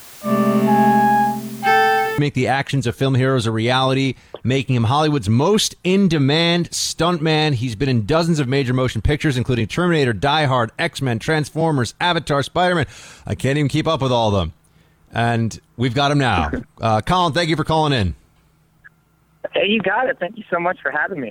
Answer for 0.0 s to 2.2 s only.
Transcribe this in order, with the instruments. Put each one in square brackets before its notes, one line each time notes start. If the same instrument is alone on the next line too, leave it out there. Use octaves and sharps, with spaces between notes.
[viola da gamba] C3 G#3 A3 [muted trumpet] D5
[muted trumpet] G#5
[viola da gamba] A4 [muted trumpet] G5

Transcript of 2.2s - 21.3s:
make the actions of film heroes a reality, making him Hollywood's most in-demand stuntman. He's been in dozens of major motion pictures, including Terminator, Die Hard, X-Men, Transformers, Avatar, Spider-Man. I can't even keep up with all of them. And we've got him now. Uh, Colin, thank you for calling in. Hey, you got it. Thank you so much for having me.